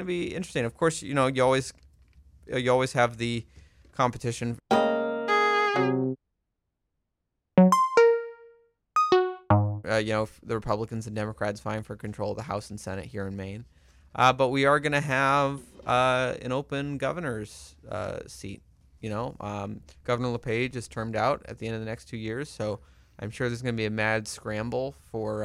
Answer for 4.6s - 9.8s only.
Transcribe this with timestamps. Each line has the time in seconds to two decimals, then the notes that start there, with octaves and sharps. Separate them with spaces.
4.71 C#3 G#3 A#3 D#5 G5
5.28 G#4
5.76 C3 F#3
7.58 F#3
7.72 C6
7.97 A#4
8.96 D#6
9.12 F#4
9.50 G#2